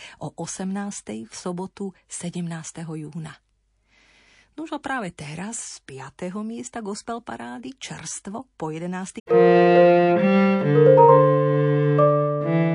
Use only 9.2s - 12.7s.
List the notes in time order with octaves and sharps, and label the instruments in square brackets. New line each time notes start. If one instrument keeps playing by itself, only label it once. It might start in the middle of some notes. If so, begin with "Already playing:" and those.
[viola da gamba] F3 [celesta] A#4
[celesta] C5
[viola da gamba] G3
D3
[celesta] A#4
C5
A#4 A#5
[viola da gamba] D3 [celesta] C5 C6
[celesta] D5 D6
[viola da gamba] E3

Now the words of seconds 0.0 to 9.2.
o 18. v sobotu 17. júna. Nož a práve teraz z 5. miesta gospel parády čerstvo po 11.